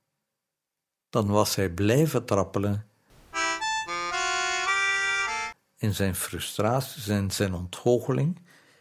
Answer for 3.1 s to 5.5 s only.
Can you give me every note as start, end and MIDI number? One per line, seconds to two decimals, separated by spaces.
3.35 3.53 64
3.35 3.53 67
3.61 3.80 81
3.87 4.07 53
4.11 4.65 65
4.11 4.65 66
4.67 5.27 67
4.67 5.27 70
4.67 5.27 86
5.27 5.46 58
5.27 5.46 69